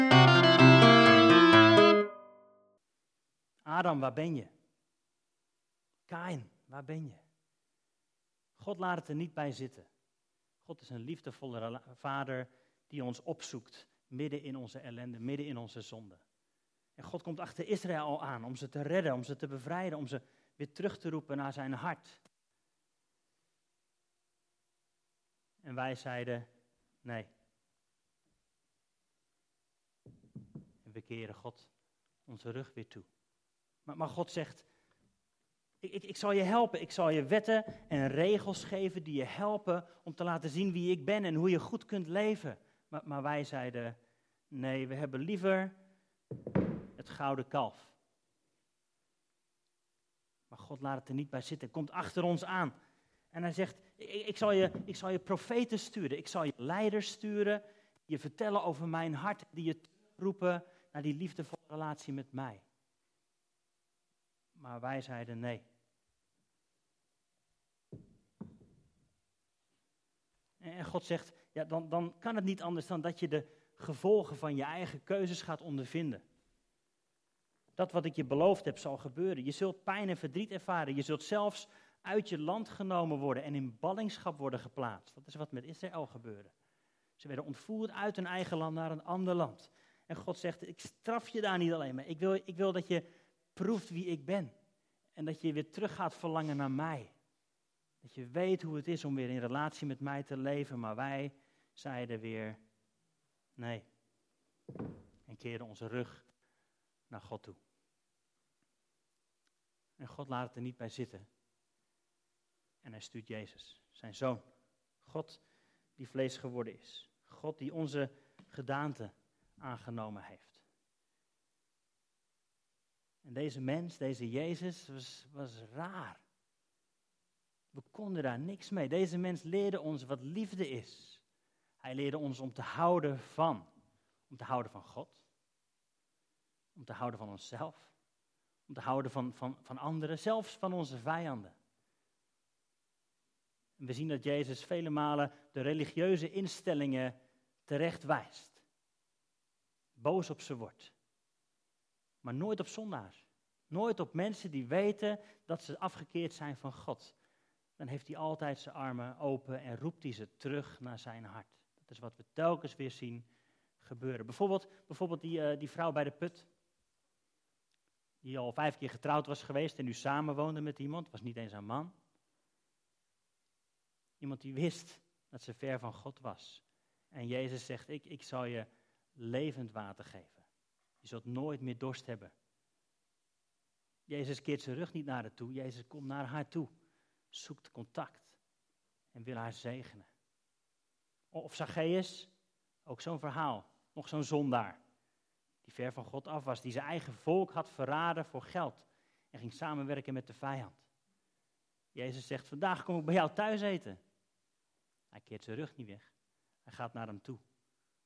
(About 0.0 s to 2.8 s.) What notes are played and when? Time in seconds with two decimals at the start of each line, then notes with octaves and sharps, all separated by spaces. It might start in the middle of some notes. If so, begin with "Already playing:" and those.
Already playing: C4
0.11 C3 F#4
0.27 F4
0.35 F3
0.43 E4
0.59 C3 E4
0.82 A#3
1.06 A2
1.30 F3
1.53 A2
1.77 G#3